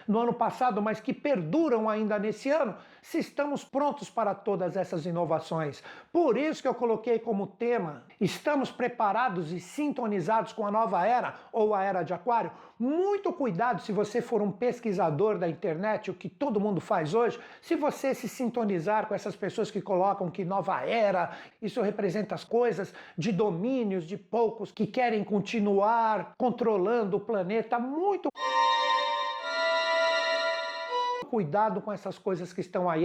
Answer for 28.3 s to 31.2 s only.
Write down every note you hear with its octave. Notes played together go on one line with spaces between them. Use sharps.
C5 D5 A#5 C6 A#6
D5 E5 B5 F6 A#6 B6
B4 B5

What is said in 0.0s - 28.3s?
no ano passado, mas que perduram ainda nesse ano, se estamos prontos para todas essas inovações. Por isso que eu coloquei como tema: estamos preparados e sintonizados com a nova era ou a era de Aquário? Muito cuidado se você for um pesquisador da internet, o que todo mundo faz hoje, se você se sintonizar com essas pessoas que colocam que nova era, isso representa as coisas de domínios de poucos que querem continuar controlando o planeta, muito